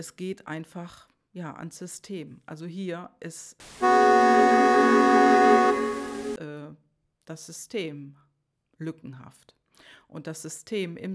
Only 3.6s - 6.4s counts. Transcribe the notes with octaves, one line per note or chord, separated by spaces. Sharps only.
A#3 B3 C#4 F#4 G#4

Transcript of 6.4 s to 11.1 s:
äh, das System lückenhaft. Und das System im